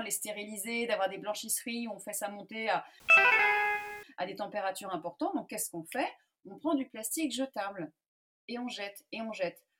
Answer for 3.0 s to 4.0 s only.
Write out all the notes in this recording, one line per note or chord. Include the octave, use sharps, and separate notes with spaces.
E5
G4
B4
A4
G#4